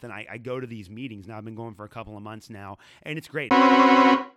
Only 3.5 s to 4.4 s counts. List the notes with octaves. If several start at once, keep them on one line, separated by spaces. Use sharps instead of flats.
C4 C#4 F#4 B4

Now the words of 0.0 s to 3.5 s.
And I, I, go to these meetings now. I've been going for a couple of months now, and it's great.